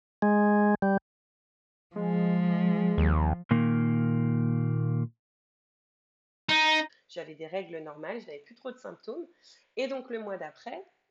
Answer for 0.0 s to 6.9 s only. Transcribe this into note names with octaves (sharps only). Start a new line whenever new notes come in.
G#3
G3
F3 G#3
D#2
A#2 D#3 A#3
D#4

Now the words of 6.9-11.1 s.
j'avais des règles normales je n'avais plus trop de symptômes et donc le mois d'après